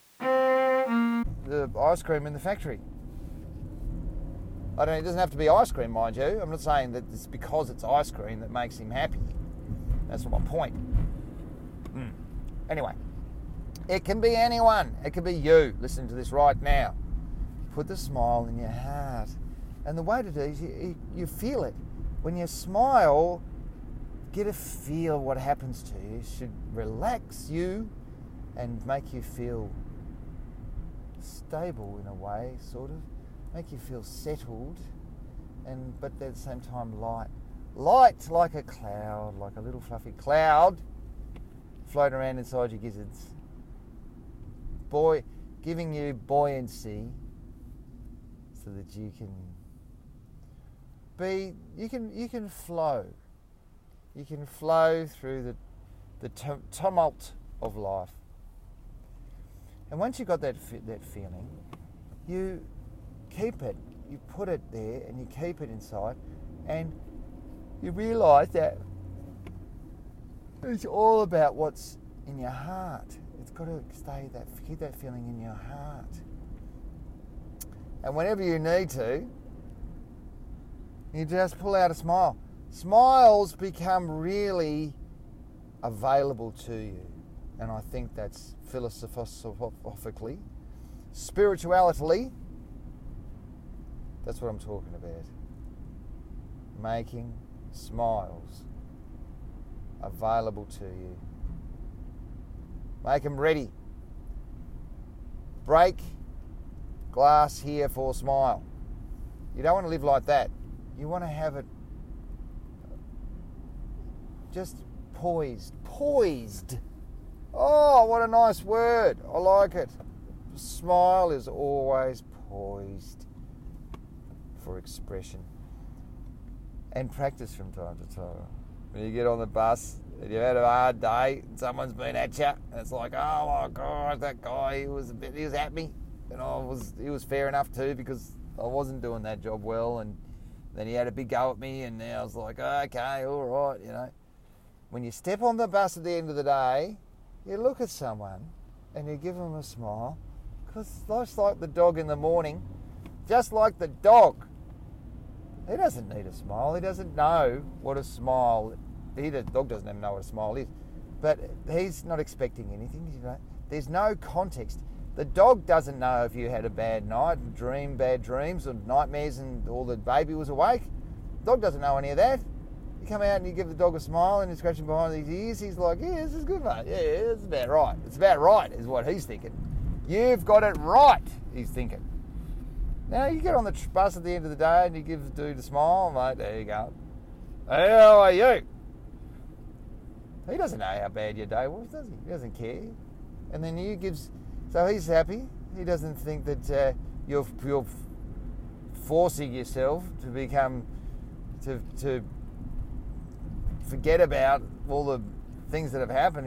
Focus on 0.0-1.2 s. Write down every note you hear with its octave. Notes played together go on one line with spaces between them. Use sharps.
C4
A#3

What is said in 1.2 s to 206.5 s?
the ice cream in the factory. I don't. It doesn't have to be ice cream, mind you. I'm not saying that it's because it's ice cream that makes him happy. That's not my point. Anyway, it can be anyone. It can be you listening to this right now. Put the smile in your heart, and the way to do is you, you feel it. When you smile, get a feel what happens to you. It should relax you and make you feel stable in a way, sort of make you feel settled, and but at the same time light. Light like a cloud, like a little fluffy cloud floating around inside your gizzards. Boy, giving you buoyancy so that you can be, you can, you can flow. You can flow through the, the tumult of life. And once you've got that, that feeling, you keep it. You put it there and you keep it inside, and you realise that it's all about what's in your heart. It's got to stay that keep that feeling in your heart. And whenever you need to, you just pull out a smile. Smiles become really available to you. And I think that's philosophically, spirituality, that's what I'm talking about. Making smiles available to you. Make them ready. Break glass here for smile. You don't want to live like that. You want to have it just poised. Poised. Oh, what a nice word. I like it. Smile is always poised for expression and practice from time to time. When you get on the bus and you've had a hard day and someone's been at you, and it's like, oh my god, that guy he was a bit, he was at me, and I was, he was fair enough too because I wasn't doing that job well, and then he had a big go at me, and now I was like, okay, all right, you know. When you step on the bus at the end of the day, you look at someone and you give them a smile, because just like the dog in the morning, just like the dog he doesn't need a smile. He doesn't know what a smile. He the dog doesn't even know what a smile is, but he's not expecting anything. You know, there's no context. The dog doesn't know if you had a bad night, dream bad dreams or nightmares, and all the baby was awake. The dog doesn't know any of that. You come out and you give the dog a smile and he's scratching behind his ears. He's like, "Yeah, this is good, mate. Yeah, it's about right. It's about right," is what he's thinking. You've got it right. He's thinking. Now you get on the bus at the end of the day and you give the dude a smile, mate. There you go. How are you? He doesn't know how bad your day was, does he? He doesn't care. And then you gives, so he's happy. He doesn't think that uh, you're you're forcing yourself to become to to forget about all the things that have happened.